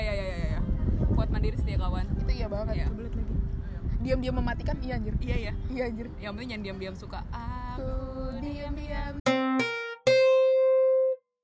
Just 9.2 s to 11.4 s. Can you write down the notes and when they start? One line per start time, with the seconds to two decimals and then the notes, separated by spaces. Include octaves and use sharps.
9.26 C4
9.59 A#4
10.07 C5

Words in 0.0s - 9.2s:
iya iya iya. Kuat mandiri setia kawan. Itu iya banget. Iya. Lagi. diam-diam mematikan iya anjir. Iya iya. Iya anjir. Yang penting jangan diam-diam suka. Aku diam-diam